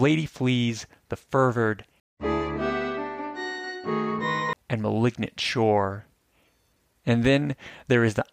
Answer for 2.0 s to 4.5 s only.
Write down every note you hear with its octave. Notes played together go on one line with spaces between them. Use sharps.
D2 A3 E4 G#4 D5 A5
B3 G4 E5 F#5
D4
F#4 F#6 A#6
D#3 A3 F#4 G#4
D#3 B4 C6 A#6